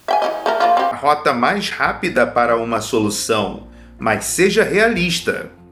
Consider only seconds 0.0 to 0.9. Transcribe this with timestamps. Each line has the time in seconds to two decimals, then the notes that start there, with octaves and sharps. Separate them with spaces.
0.08 E5 G5 G#5
0.22 E3 B3 D#5
0.46 A3 A4 A#4
0.60 F3 A#3 F4
0.77 C4 G4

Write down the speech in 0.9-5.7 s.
rota mais rápida para uma solução, mas seja realista.